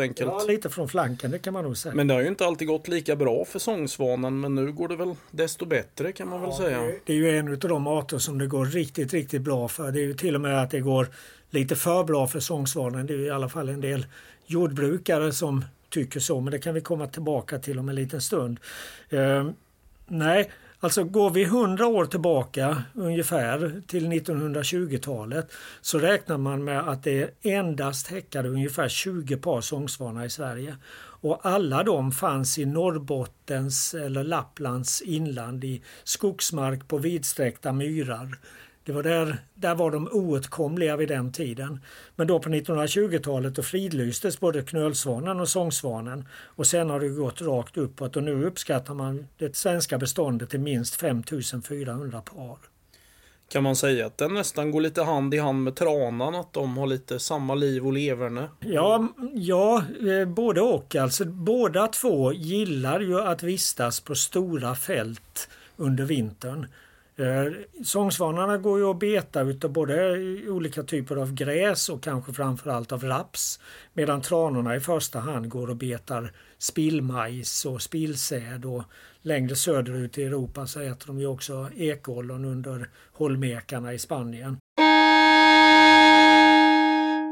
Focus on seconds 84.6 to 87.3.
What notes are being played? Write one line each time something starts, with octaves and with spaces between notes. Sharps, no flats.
D#4 G#5